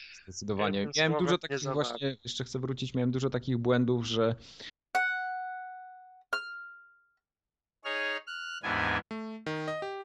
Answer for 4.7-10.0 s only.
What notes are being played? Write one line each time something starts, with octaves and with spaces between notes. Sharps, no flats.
F#5
F6
D#4 G#4 C#5 F6
F6 F#6
D#2 G#2 E3 B3 D4 G#5
A3
D#3
D#5
G4